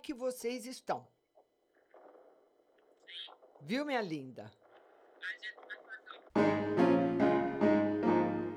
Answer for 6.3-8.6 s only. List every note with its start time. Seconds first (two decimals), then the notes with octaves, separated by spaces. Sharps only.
6.35 G#2 D#3 G#3 D#4
6.77 A#2 F3 C#4 F4
7.20 C#2 C#3 G#3 F4
7.61 G#2 G#3 D#4
8.03 G#2 F3 A#3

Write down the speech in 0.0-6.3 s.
que vocês estão. Viu, minha linda? A gente vai fazer uma